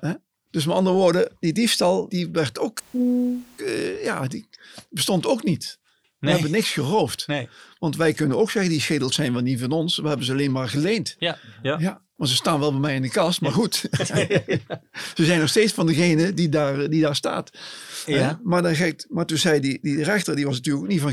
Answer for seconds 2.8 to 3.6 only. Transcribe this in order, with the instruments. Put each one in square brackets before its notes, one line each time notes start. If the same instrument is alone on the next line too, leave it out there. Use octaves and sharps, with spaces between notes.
[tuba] B3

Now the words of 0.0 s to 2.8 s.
Hè? Dus met andere woorden, die diefstal die werd ook...